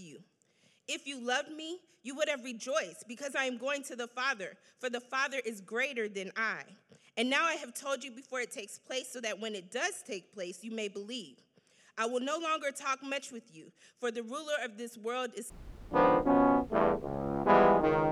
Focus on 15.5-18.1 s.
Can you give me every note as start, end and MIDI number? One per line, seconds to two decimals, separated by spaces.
15.92 16.17 37
15.92 16.17 51
15.92 16.17 53
15.92 16.17 59
15.92 16.17 62
15.92 16.17 72
16.25 16.59 47
16.25 16.59 53
16.25 16.59 59
16.25 16.59 61
16.71 16.93 40
16.71 16.93 43
16.71 16.93 57
17.02 17.43 37
17.45 17.79 52
17.45 17.79 53
17.45 17.79 55
17.45 17.79 56
17.45 17.79 59
17.80 18.09 37
17.80 18.09 51